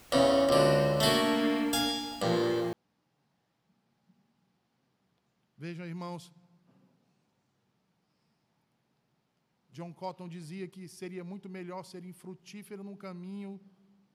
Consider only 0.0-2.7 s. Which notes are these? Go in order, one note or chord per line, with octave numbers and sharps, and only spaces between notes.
E2 C#3 C#4
C#2 D3 C4 F#4
A3 A#3 D4 F#4
F5 G#5
G2 A#2 F3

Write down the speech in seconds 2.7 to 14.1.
Vejam, irmãos, John Cotton dizia que seria muito melhor ser infrutífero num caminho